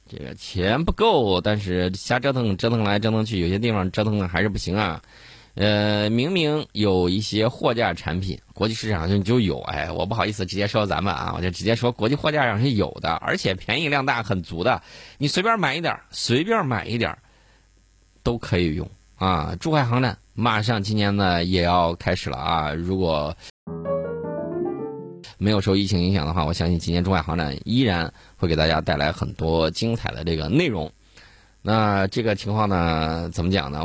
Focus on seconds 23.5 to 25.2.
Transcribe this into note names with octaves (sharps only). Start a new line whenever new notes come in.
E2
E2 C#5
E2 A#4
E2 D4
E2 E4
F4
C#3 G4
C#3 A4
F3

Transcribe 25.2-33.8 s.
没有受疫情影响的话，我相信今年珠海航展依然会给大家带来很多精彩的这个内容。那这个情况呢，怎么讲呢？